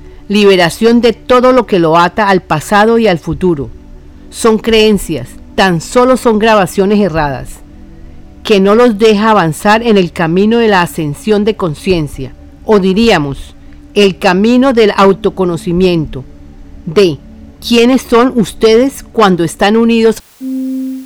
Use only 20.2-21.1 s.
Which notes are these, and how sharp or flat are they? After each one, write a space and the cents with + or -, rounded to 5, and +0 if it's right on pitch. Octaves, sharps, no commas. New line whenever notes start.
C4 +0